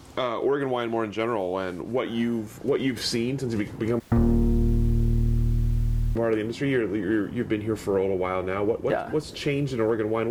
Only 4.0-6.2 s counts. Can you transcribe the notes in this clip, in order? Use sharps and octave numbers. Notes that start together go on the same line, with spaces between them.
D#1 A#2